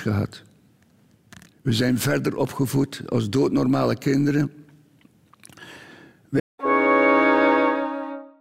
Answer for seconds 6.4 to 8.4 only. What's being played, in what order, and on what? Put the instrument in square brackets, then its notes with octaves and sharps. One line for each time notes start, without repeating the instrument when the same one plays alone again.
[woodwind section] E2 B4 C#5 [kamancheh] C#4 D#4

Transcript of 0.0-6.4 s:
gehad. We zijn verder opgevoed als doodnormale kinderen. We